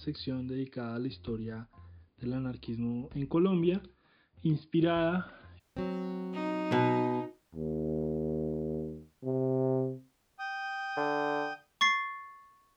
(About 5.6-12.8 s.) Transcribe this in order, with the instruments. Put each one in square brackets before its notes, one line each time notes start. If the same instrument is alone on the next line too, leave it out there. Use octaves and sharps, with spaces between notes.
[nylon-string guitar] F#3 C4
[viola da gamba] D#4
[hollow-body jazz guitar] B2
[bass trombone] D#2
C3
[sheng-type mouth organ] G5 D#6
[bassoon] D3
[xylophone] C#6 A6 C7